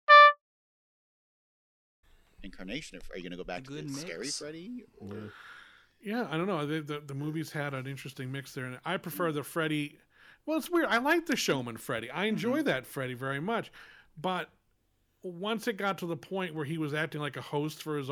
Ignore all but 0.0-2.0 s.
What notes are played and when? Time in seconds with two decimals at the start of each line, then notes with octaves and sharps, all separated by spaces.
0.09 D5